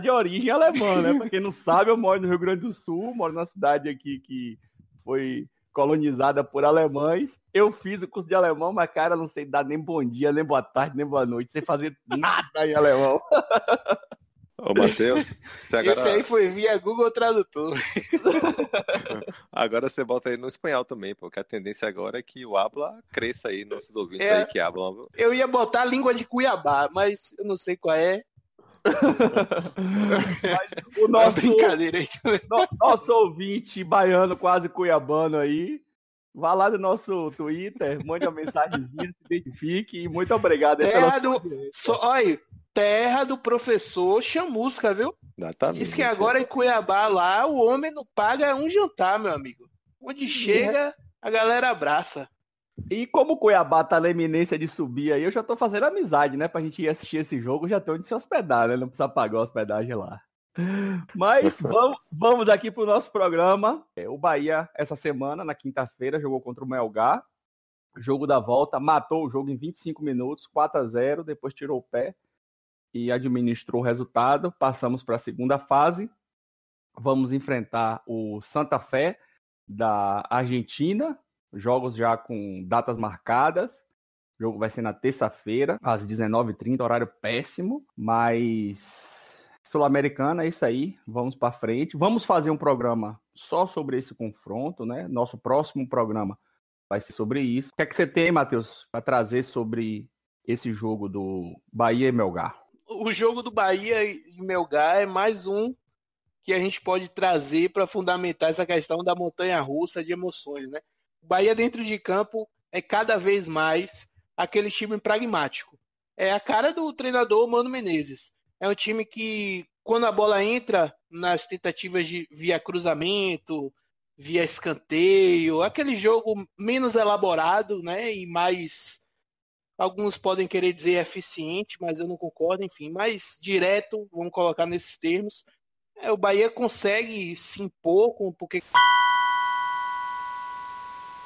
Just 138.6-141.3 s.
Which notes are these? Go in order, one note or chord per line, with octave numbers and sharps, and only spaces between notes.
B5 C#6 F#6 B6 G7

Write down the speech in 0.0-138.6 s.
de origem alemã, né? Pra quem não sabe, eu moro no Rio Grande do Sul, moro na cidade aqui que foi colonizada por alemães. Eu fiz o curso de alemão, mas, cara, não sei dar nem bom dia, nem boa tarde, nem boa noite, sem fazer nada em alemão. Ô, Matheus, agora... Esse aí foi via Google Tradutor. agora você bota aí no espanhol também, porque a tendência agora é que o habla cresça aí, nossos ouvintes é, aí que hablam. Eu ia botar a língua de Cuiabá, mas eu não sei qual é. o nosso, brincadeira aí nosso ouvinte baiano, quase cuiabano aí, vá lá no nosso Twitter, mande uma mensagem, se identifique e muito obrigado. É, do... so, olha, terra do professor Chamusca, viu? Exatamente. Diz que agora em Cuiabá lá o homem não paga um jantar, meu amigo. Onde chega, a galera abraça. E como o Cuiabá tá na eminência de subir aí, eu já tô fazendo amizade, né? Pra gente ir assistir esse jogo, já tem onde se hospedar, né? Não precisa pagar a hospedagem lá. Mas vamos, vamos aqui pro nosso programa. É, o Bahia, essa semana, na quinta-feira, jogou contra o Melgar. Jogo da volta, matou o jogo em 25 minutos, 4 a 0 depois tirou o pé e administrou o resultado. Passamos para a segunda fase. Vamos enfrentar o Santa Fé da Argentina. Jogos já com datas marcadas. O jogo vai ser na terça-feira, às 19h30, horário péssimo, mas Sul-Americana é isso aí. Vamos para frente. Vamos fazer um programa só sobre esse confronto, né? Nosso próximo programa vai ser sobre isso. O que é que você tem, Matheus, para trazer sobre esse jogo do Bahia e Melgar? O jogo do Bahia e Melgar é mais um que a gente pode trazer para fundamentar essa questão da montanha russa de emoções, né? O Bahia dentro de campo é cada vez mais aquele time pragmático. É a cara do treinador Mano Menezes. É um time que, quando a bola entra nas tentativas de via cruzamento, via escanteio, aquele jogo menos elaborado, né? E mais. Alguns podem querer dizer eficiente, mas eu não concordo, enfim, mais direto, vamos colocar nesses termos. É, o Bahia consegue se impor, porque